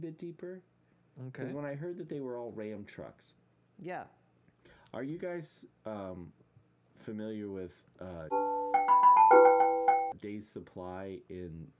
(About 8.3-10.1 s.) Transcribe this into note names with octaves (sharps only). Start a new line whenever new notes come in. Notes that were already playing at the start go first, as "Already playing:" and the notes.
Already playing: D4 G4 B4 A5
G5
B5
B5
A5
E4 G4 B4 G5
G5
G5
G5